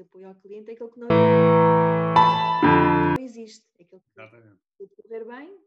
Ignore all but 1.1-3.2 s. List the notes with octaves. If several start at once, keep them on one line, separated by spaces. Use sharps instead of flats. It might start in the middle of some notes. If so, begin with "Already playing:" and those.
Already playing: A2 E3 A#5
A5 B5
F2 D3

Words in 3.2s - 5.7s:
existe, é aquele que Exatamente. se correr bem,